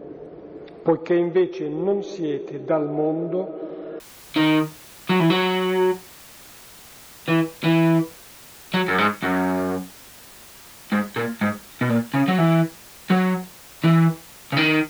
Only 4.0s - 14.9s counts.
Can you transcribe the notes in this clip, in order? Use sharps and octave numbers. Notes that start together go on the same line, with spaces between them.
D#3
F#3
E3
F#3
E3
E3
F#3
F#2
G#2
F#2
G#2
A#2
G#2
B2
A#2
C#3
F#3
E3
F#3
E3
C#3
D#3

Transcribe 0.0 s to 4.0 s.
poiché invece non siete dal mondo,